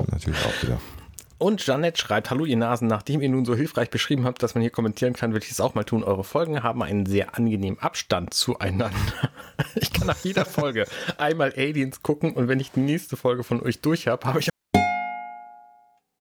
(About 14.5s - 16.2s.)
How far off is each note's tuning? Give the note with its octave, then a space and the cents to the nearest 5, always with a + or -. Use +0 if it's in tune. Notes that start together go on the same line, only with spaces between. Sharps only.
F5 +35 G#5 +0